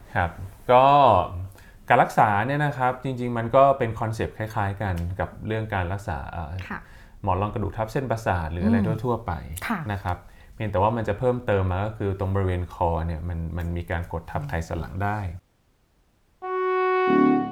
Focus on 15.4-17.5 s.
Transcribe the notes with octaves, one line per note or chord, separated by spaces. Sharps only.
F#4
D1